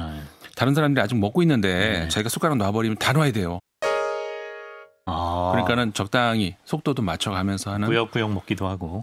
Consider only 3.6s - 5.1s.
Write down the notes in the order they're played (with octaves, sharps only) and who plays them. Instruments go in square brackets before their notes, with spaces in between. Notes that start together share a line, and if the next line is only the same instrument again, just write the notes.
[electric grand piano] G#4 A#4 C#5 D#5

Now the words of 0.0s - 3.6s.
아, 예. 다른 사람들이 아직 먹고 있는데 네. 자기가 숟가락 놔버리면 다 놔야 돼요.